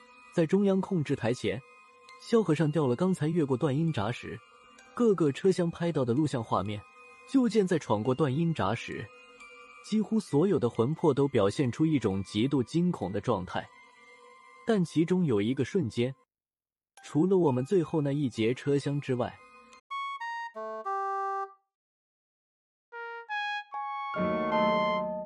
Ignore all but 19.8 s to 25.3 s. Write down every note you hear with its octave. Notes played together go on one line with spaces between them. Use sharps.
C#6
A#5
A3
G4
A#4
G#5
G#5 C#6
D#2 F#3 A3 D#5 F6
D#5 A5 C6